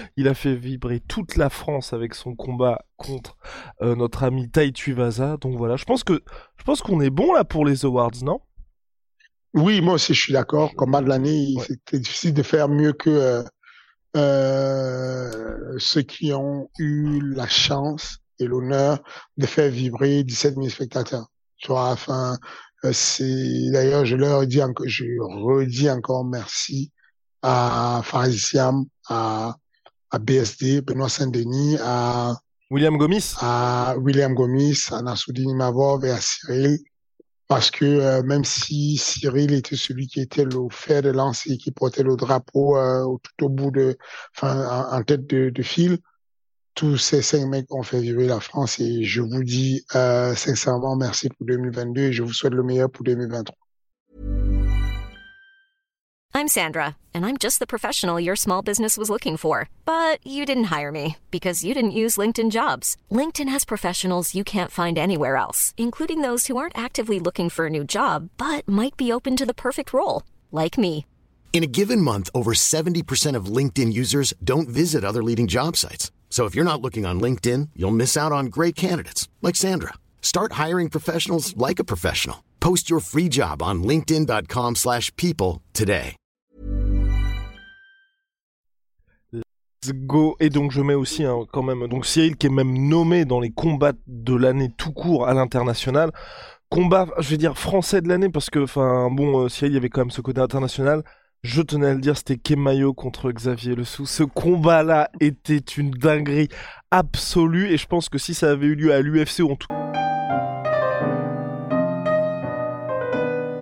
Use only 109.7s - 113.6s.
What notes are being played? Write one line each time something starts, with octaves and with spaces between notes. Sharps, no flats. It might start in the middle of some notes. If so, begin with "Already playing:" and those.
Already playing: D#3 B3 D4 G#5
G5
C3 G3 C4 F5
D#5
D5
C5
D5
C3 D#3 G#3 B3 D4
C3 F3 C4 D#5
D#5
B2 B3 D4
C5
B4
D#3 B3 D4 B4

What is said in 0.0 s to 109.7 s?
il a fait vibrer toute la France avec son combat contre notre ami Tai Tuivasa. Donc voilà, je pense que je pense qu'on est bon là pour les awards, non? Oui, moi aussi je suis d'accord. Combat de l'année, c'était difficile de faire mieux que ceux qui ont eu la chance et l'honneur de faire vibrer 17 000 spectateurs. Tu vois, enfin, euh, c'est d'ailleurs, je leur dis encore, je redis encore merci à Faris à, à BSD, Benoît Saint-Denis, à William Gomis, à William Gomis, à Nassoudine Mavov et à Cyril, parce que euh, même si Cyril était celui qui était le fer de lance et qui portait le drapeau euh, tout au bout de, enfin, en, tête de, de file, tous ces cinq mecs ont fait vivre la France et je vous dis euh, sincèrement merci pour 2022 et je vous souhaite le meilleur pour 2023. I'm Sandra and I'm just the professional your small business was looking for. But you didn't hire me because you didn't use LinkedIn jobs. LinkedIn has professionals you can't find anywhere else, including those who aren't actively looking for a new job but might be open to the perfect role, like me. In a given month, over 70% of LinkedIn users don't visit other leading job sites. So if you're not looking on LinkedIn, you'll miss out on great candidates like Sandra. Start hiring professionals like a professional. Post your free job on linkedin.com/people today. Let's go et donc je mets aussi hein, quand même donc Cyril qui est même nommé dans les combats de l'année tout court à l'international. Combat, je vais dire français de l'année parce que enfin bon euh, Cyril il y avait quand même ce côté international. Je tenais à le dire, c'était Kemayo contre Xavier Le Sou. Ce combat-là était une dinguerie absolue et je pense que si ça avait eu lieu à l'UFC ou en tout